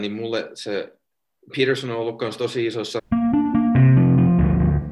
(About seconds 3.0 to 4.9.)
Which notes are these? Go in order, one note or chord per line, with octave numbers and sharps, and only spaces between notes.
A#3
D4
A#3
C3
F3
F3
D2
D2